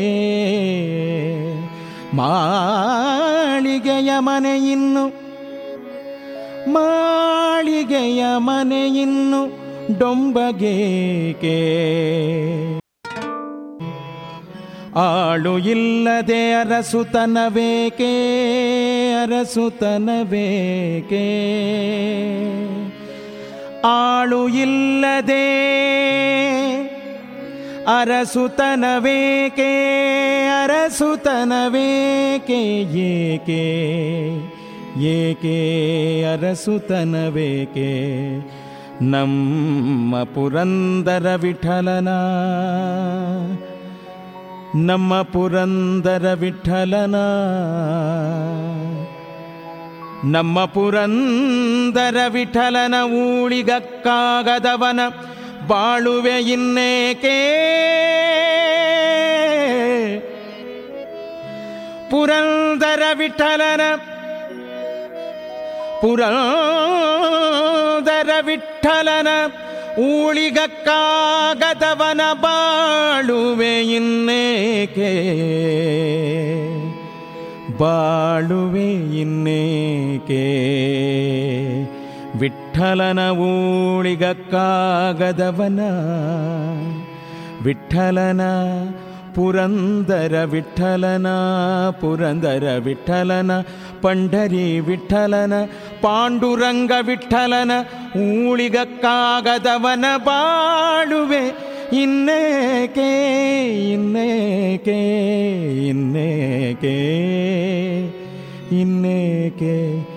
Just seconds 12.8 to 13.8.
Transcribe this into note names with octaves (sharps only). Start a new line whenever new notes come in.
A#4
B3
A3
D4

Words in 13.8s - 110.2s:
ಆಳು ಇಲ್ಲದೆ ಅರಸುತನವೇಕೆ ಅರಸುತನವೇಕೆ ಆಳು ಇಲ್ಲದೆ ಅರಸುತನವೇಕೆ ಅರಸುತನವೇಕೆ, ಏಕೆ ಏಕೆ ಅರಸುತನವೇಕೆ, ನಮ್ಮ ಪುರಂದರ ವಿಠಲನ, ನಮ್ಮ ಪುರಂದರ ವಿಠಲನ, ನಮ್ಮ ಪುರಂದರ ವಿಠಲನ ಊಳಿಗಕ್ಕಾಗದವನ ಬಾಳುವೆ ಇನ್ನೇಕೆ? ಪುರಂದರ ವಿಠಲನ ಪುರಂದರ ವಿಠಲನ ಊಳಿಗಕ್ಕಾಗದವನ ಬಾಳುವೆ ಇನ್ನೇಕೆ? ಬಾಳುವೆ ಇನ್ನೇಕೆ? ವಿಠಲನ ಊಳಿಗಕ್ಕಾಗದವನ ವಿಠಲನ ಪುರಂದರ ವಿಠಲನ ಪುರಂದರ ವಿಠಲನ ಪಂಡರಿ ವಿಠಲನ ಪಾಂಡುರಂಗ ವಿಠಲನ ಊಳಿಗಕ್ಕಾಗದವನ ಬಾಳುವೆ ಇನ್ನೇಕೆ ಇನ್ನೇಕೆ ಇನ್ನೇಕೆ ಇನ್ನೇಕೆ